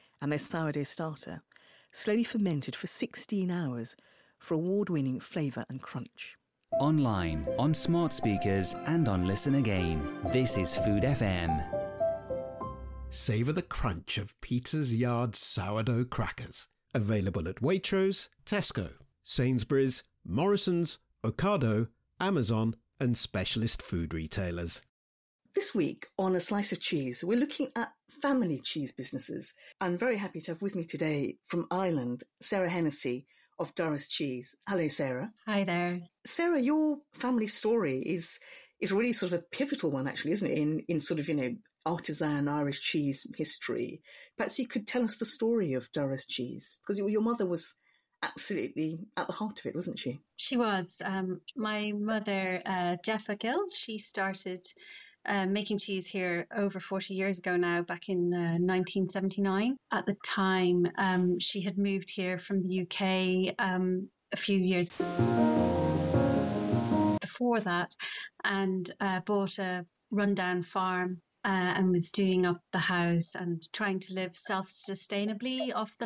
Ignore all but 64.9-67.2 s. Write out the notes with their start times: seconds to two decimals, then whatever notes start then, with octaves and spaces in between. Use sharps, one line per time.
65.00 F3 F4
65.19 A#2
65.27 F4
65.37 A#3 D#4
65.56 F2
65.75 D#3
65.95 F2
66.14 A#2 C#4
66.34 G#3
66.52 G#3 D#4
66.72 A#2
66.91 G#2 D#4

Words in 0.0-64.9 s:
and their sourdough starter, slowly fermented for 16 hours for award winning flavour and crunch. Online, on smart speakers, and on Listen Again. This is Food FM. Savour the crunch of Peter's Yard sourdough crackers. Available at Waitrose, Tesco, Sainsbury's, Morrison's, Ocado, Amazon, and specialist food retailers. This week on A Slice of Cheese, we're looking at family cheese businesses. I'm very happy to have with me today from Ireland, Sarah Hennessy of Durrus Cheese. Hello, Sarah. Hi there. Sarah, your family story is is really sort of a pivotal one, actually, isn't it? In in sort of you know artisan Irish cheese history. Perhaps you could tell us the story of Durrus Cheese because your, your mother was absolutely at the heart of it, wasn't she? She was. Um, my mother, uh, Jeffa Gill, she started uh, making cheese here over 40 years ago now, back in uh, 1979. At the time, um, she had moved here from the UK um, a few years